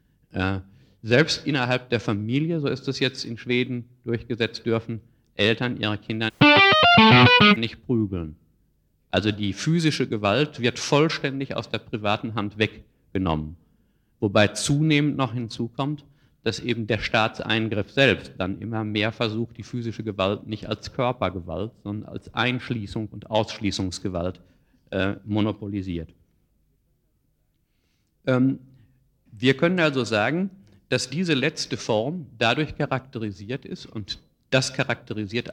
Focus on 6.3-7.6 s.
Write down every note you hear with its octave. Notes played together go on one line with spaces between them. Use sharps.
D4
G4
D#5
F5
A3
B2
B4
G#3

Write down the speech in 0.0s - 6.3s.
Äh, selbst innerhalb der Familie, so ist es jetzt in Schweden durchgesetzt, dürfen Eltern ihre Kinder